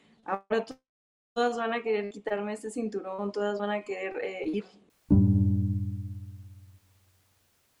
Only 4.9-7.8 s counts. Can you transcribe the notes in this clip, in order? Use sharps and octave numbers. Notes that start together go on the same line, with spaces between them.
F#2 A2 G3 D4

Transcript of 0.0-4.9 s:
ahora todas van a querer quitarme este cinturón, todas van a querer eh, ir